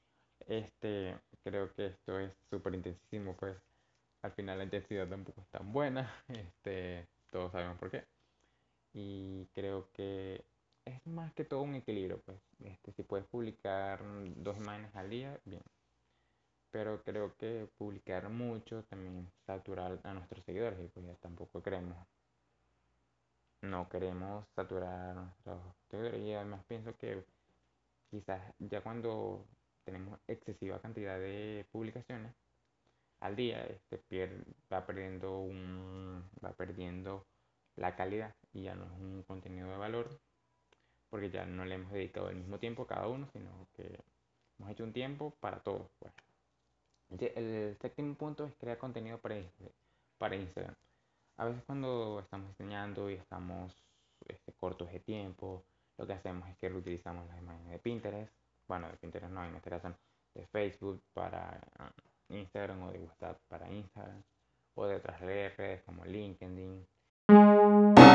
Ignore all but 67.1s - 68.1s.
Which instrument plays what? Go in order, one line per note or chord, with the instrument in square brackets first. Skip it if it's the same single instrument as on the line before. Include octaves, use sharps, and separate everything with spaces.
[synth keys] G#3
[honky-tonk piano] C2 C#4 A5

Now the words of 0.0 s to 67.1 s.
Este, creo que esto es súper intensísimo, pues al final la intensidad tampoco es tan buena, este, todos sabemos por qué. Y creo que es más que todo un equilibrio, pues. Este, si puedes publicar dos imágenes al día, bien. Pero creo que publicar mucho también saturar a nuestros seguidores y pues ya tampoco queremos. No queremos saturar a nuestros seguidores y además pienso que quizás ya cuando tenemos excesiva cantidad de publicaciones al día, este va perdiendo un, va perdiendo la calidad y ya no es un contenido de valor porque ya no le hemos dedicado el mismo tiempo a cada uno, sino que hemos hecho un tiempo para todos. Pues. El séptimo punto es crear contenido para, Instagram. A veces cuando estamos diseñando y estamos este, cortos de tiempo, lo que hacemos es que reutilizamos las imágenes de Pinterest, bueno, de Pinterest no, en este caso de Facebook para ah, Instagram o de WhatsApp para Instagram, o de otras redes como LinkedIn.